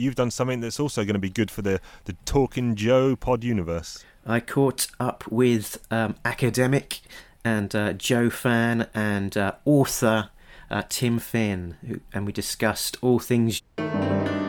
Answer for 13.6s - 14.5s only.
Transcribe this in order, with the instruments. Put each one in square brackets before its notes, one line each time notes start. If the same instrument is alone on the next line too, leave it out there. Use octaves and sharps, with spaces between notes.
[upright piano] D#3 [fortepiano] A3
[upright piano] G2
[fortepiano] C4
[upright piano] G3
[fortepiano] D#4
D4